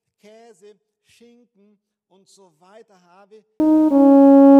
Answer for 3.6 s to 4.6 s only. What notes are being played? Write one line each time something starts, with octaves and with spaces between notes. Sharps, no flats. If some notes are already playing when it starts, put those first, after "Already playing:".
Already playing: D#4
C#4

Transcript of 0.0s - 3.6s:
Käse, Schinken und so weiter habe,